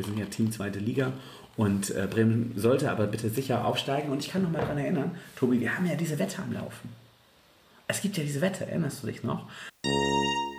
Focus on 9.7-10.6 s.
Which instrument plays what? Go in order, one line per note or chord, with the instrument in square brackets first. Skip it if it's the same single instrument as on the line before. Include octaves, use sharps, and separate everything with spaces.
[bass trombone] C#2 [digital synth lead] A#5